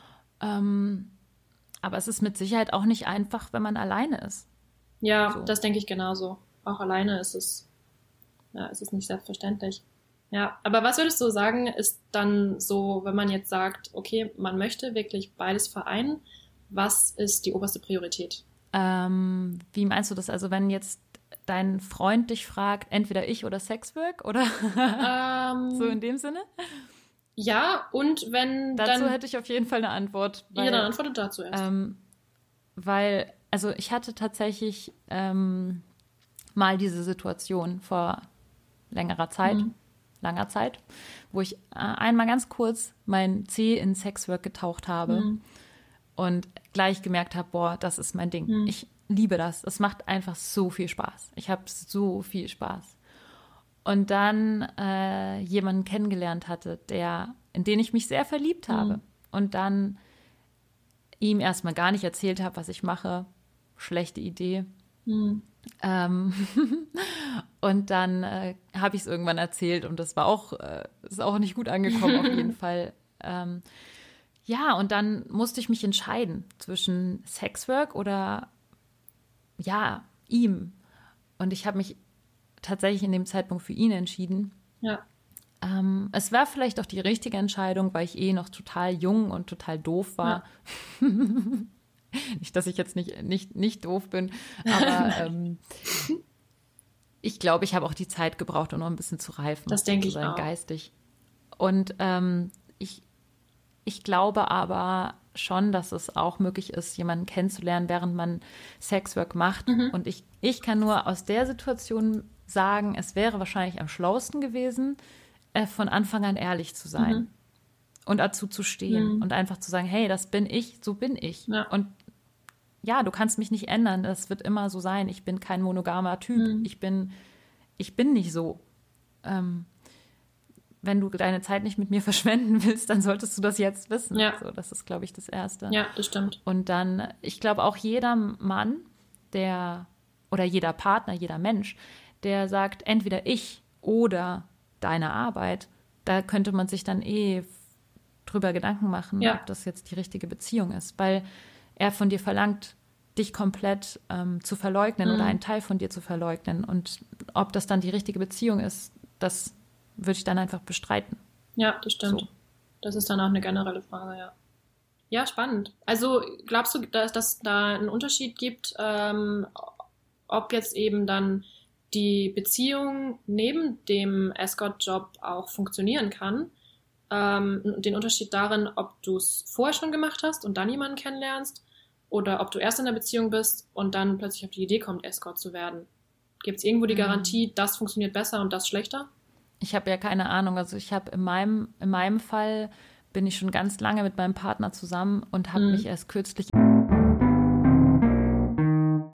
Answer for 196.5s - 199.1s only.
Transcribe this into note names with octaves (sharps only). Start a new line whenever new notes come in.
A2 A3 C4
D1 D#2 G3 A3
G#1 B3
F1 B2 D#3 C4
B1 A#3
D#3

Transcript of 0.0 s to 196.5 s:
Ähm, aber es ist mit Sicherheit auch nicht einfach, wenn man alleine ist. Ja, so. das denke ich genauso. Auch alleine ist es, ja, ist es nicht selbstverständlich. Ja, aber was würdest du sagen, ist dann so, wenn man jetzt sagt, okay, man möchte wirklich beides vereinen, was ist die oberste Priorität? Ähm, wie meinst du das? Also wenn jetzt dein Freund dich fragt, entweder ich oder Sexwork oder ähm, so in dem Sinne? Ja, und wenn Dazu dann, hätte ich auf jeden Fall eine Antwort. Weil, ja, dann antwortet dazu erst. Ähm, weil, also ich hatte tatsächlich ähm, mal diese Situation vor längerer Zeit, mhm. Langer Zeit, wo ich äh, einmal ganz kurz mein C in Sexwork getaucht habe mhm. und gleich gemerkt habe, boah, das ist mein Ding. Mhm. Ich liebe das. Es macht einfach so viel Spaß. Ich habe so viel Spaß und dann äh, jemanden kennengelernt hatte, der, in den ich mich sehr verliebt habe. Mhm. Und dann ihm erstmal gar nicht erzählt habe, was ich mache. Schlechte Idee. Mhm. Ähm, und dann äh, habe ich es irgendwann erzählt und das war auch, äh, ist auch nicht gut angekommen auf jeden Fall. Ähm, ja, und dann musste ich mich entscheiden zwischen Sexwork oder ja, ihm. Und ich habe mich tatsächlich in dem Zeitpunkt für ihn entschieden. Ja. Ähm, es war vielleicht auch die richtige Entscheidung, weil ich eh noch total jung und total doof war. Ja. nicht, dass ich jetzt nicht, nicht, nicht doof bin, aber ähm, ich glaube, ich habe auch die Zeit gebraucht, um noch ein bisschen zu reifen. Das denke ich auch. Geistig. Und ähm, ich ich glaube aber schon, dass es auch möglich ist, jemanden kennenzulernen, während man Sexwork macht. Mhm. Und ich, ich kann nur aus der Situation sagen, es wäre wahrscheinlich am schlausten gewesen, äh, von Anfang an ehrlich zu sein mhm. und dazu zu stehen mhm. und einfach zu sagen, hey, das bin ich, so bin ich. Ja. Und ja, du kannst mich nicht ändern, das wird immer so sein. Ich bin kein monogamer Typ. Mhm. Ich bin, ich bin nicht so. Ähm, wenn du deine Zeit nicht mit mir verschwenden willst, dann solltest du das jetzt wissen. Ja. So, das ist, glaube ich, das Erste. Ja, das stimmt. Und dann, ich glaube auch jeder Mann, der oder jeder Partner, jeder Mensch, der sagt, entweder ich oder deine Arbeit, da könnte man sich dann eh drüber Gedanken machen, ja. ob das jetzt die richtige Beziehung ist, weil er von dir verlangt, dich komplett ähm, zu verleugnen mhm. oder einen Teil von dir zu verleugnen. Und ob das dann die richtige Beziehung ist, das würde ich dann einfach bestreiten. Ja, das stimmt. So. Das ist dann auch eine generelle Frage, ja. Ja, spannend. Also glaubst du, dass, dass da einen Unterschied gibt, ähm, ob jetzt eben dann die Beziehung neben dem Escort-Job auch funktionieren kann? Ähm, den Unterschied darin, ob du es vorher schon gemacht hast und dann jemanden kennenlernst oder ob du erst in der Beziehung bist und dann plötzlich auf die Idee kommt, Escort zu werden. Gibt es irgendwo die mhm. Garantie, das funktioniert besser und das schlechter? ich habe ja keine Ahnung. Also ich habe in meinem, in meinem Fall bin ich schon ganz lange mit meinem Partner zusammen und habe mhm. mich erst kürzlich